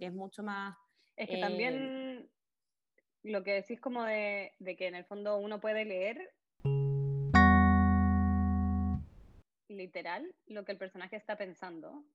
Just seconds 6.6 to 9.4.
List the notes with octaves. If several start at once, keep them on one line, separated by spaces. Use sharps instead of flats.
C#3 G#4
E2 G3 B3 F#5 C#6 A#6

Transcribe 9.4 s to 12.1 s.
literal lo que el personaje está pensando.